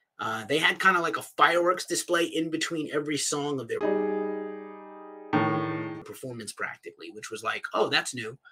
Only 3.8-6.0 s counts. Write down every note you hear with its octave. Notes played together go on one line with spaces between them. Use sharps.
G3 D#4 G#4
A2 D#3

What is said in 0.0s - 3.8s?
Uh, they had kind of like a fireworks display in between every song of their